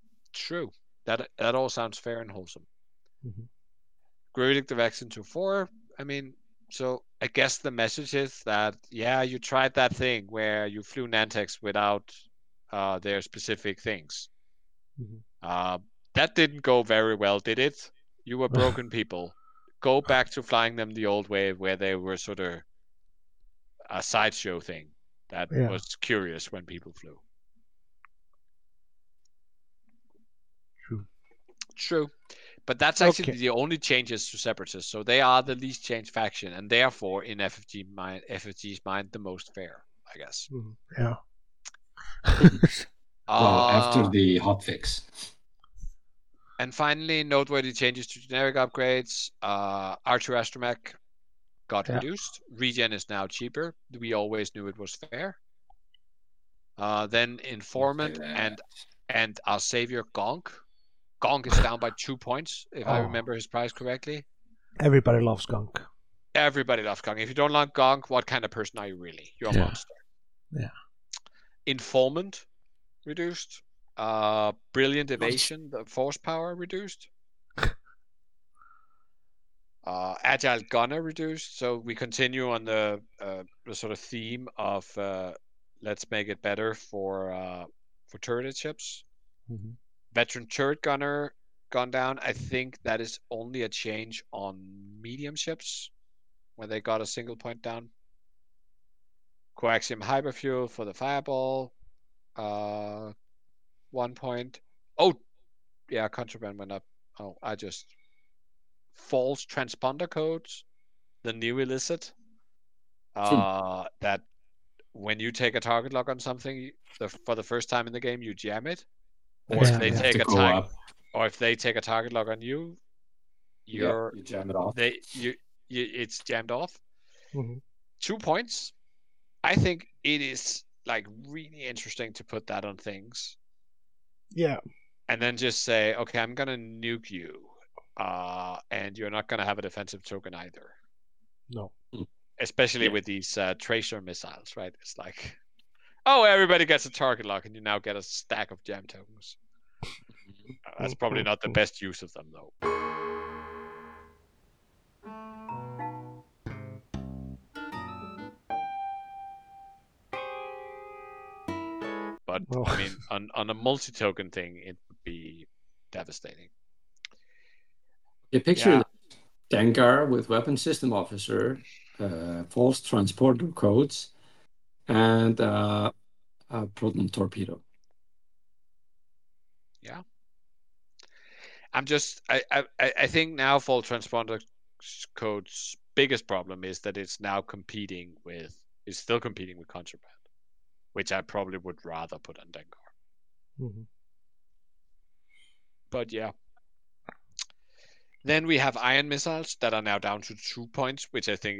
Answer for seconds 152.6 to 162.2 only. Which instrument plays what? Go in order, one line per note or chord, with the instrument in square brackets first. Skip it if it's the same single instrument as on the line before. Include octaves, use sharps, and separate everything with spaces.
[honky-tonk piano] D#2 G#4 C#6
[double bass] A3
[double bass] B2 [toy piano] A#5
[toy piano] D#4 F5 A5
[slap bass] G#2 C3
C2
[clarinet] D4 [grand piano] D#4 F#7 [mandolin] A#4
[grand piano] F#2 A#2 [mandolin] D5 A5 D#6 [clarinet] A#5
[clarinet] E6
[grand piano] F#3 G#3
[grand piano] A2 B3 [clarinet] D4
[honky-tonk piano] G5
[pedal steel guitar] G4 G#4 C#6 [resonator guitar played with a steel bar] C5
[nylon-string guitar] E4 [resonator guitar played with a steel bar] A#4
[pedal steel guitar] G#3 [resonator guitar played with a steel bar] A4 B4 C#5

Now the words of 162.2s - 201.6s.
But No. I mean, on on a multi-token thing, it would be devastating. You picture Yeah. Dengar with weapon system officer, uh, false transponder codes, and uh, a proton torpedo. Yeah. I'm just I I, I I think now full transponder code's biggest problem is that it's now competing with it's still competing with contraband, which I probably would rather put on Dengar. Mhm. But yeah. Then we have ion missiles that are now down to two points, which I think